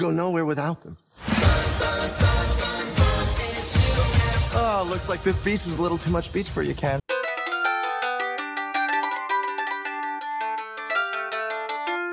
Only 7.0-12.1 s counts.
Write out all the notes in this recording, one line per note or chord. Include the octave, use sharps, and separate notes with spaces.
B3 C5
B3 E5
E5
F4
F5
A4 G5
B3
B3
G4
D4
G4
D4 G5
G4 A5
B5
D4 C6
G4 B5
D4 B5
A5
G4 B5
D4 A5
G4
D4
A3
A3
D4
E5
G4 F5
A3
A3
D4
D4
F4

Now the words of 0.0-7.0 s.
go nowhere without them. Oh, looks like this beach is a little too much beach for you, Ken.